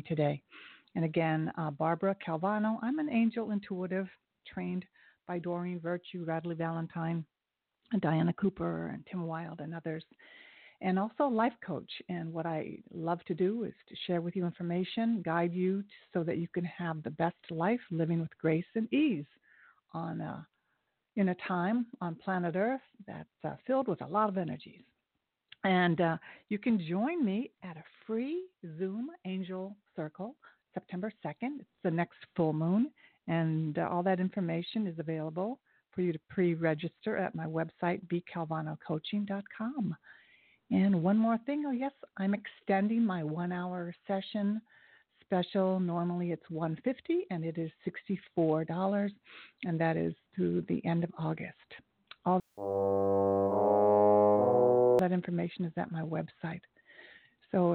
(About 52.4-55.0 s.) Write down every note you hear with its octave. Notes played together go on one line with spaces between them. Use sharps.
G2
G#2
B2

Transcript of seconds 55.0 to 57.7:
that information is at my website. So